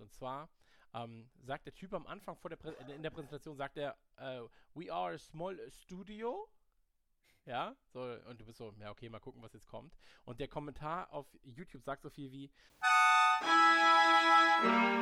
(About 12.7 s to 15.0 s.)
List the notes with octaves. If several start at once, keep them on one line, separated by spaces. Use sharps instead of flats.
F#5 A5 D#6
E4 E5 G#5
G3 A#3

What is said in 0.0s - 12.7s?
Und zwar ähm, sagt der Typ am Anfang vor der Prä in der Präsentation, sagt er, äh, we are a small studio. Ja, so, und du bist so, ja, okay, mal gucken, was jetzt kommt. Und der Kommentar auf YouTube sagt so viel wie,